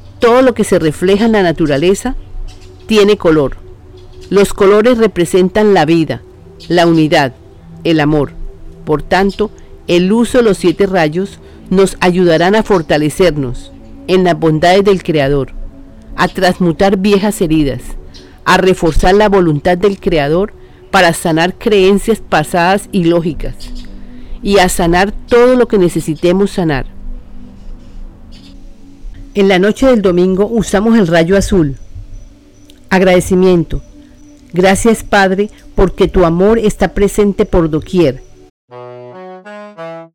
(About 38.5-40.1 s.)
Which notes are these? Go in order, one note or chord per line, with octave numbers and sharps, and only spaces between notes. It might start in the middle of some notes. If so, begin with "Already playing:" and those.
B2
F#3
G#3
E3